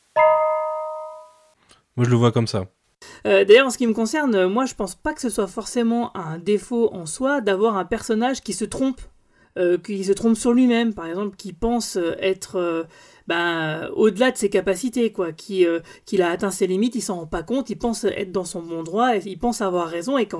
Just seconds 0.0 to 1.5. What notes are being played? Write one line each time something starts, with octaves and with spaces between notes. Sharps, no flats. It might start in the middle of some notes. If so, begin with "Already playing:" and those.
D#5 A#5 B5 D#6 C7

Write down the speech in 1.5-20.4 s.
Moi, je le vois comme ça. Euh, D'ailleurs, en ce qui me concerne, euh, moi je pense pas que ce soit forcément un défaut en soi d'avoir un personnage qui se trompe, euh, qui se trompe sur lui-même, par exemple, qui pense euh, être euh, ben, au-delà de ses capacités, quoi, euh, qu'il a atteint ses limites, il s'en rend pas compte, il pense être dans son bon droit, il pense avoir raison et qu'en